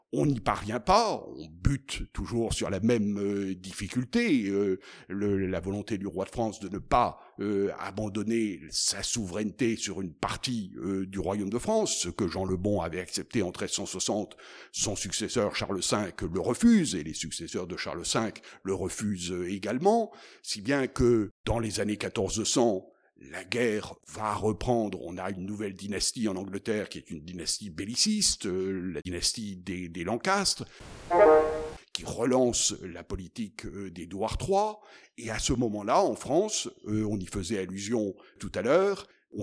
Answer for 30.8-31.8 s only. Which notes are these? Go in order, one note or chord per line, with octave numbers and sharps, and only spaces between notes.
F3
G#3
D#3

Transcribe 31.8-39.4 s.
qui relance la politique euh, d'Édouard III. Et à ce moment-là, en France, euh, on y faisait allusion tout à l'heure, on